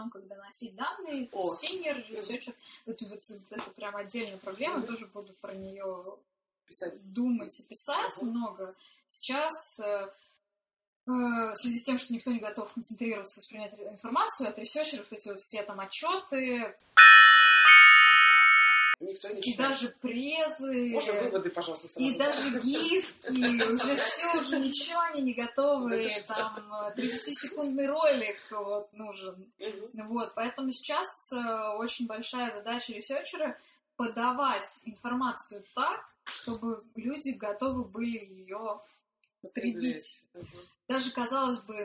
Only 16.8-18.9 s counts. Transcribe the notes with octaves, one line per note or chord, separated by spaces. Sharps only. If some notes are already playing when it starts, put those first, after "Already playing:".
E6 F#6 G6 A6 A#6 D#7
D#6 F6 C#7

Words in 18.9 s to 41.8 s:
Никто не и читает. даже презы, Можно выводы, пожалуйста, сразу? и даже гифки, уже все, уже ничего они не готовы, Да что? там э, 30-секундный ролик вот нужен. Вот, поэтому сейчас э, очень большая задача ресерчера подавать информацию так, чтобы люди готовы были ее потребить. Даже, казалось бы,